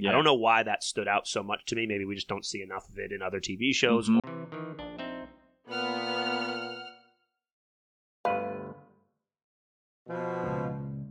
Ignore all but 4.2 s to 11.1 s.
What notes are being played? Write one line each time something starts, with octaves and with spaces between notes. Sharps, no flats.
C3 E3
D#3 E3
A#1 D4
C4 D#4 E5
A#2 B3 F#5 F6
G1 D2 B4 F5
B2 F3
C#2 A#2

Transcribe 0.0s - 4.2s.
Yeah. I don't know why that stood out so much to me. Maybe we just don't see enough of it in other TV shows Mhm.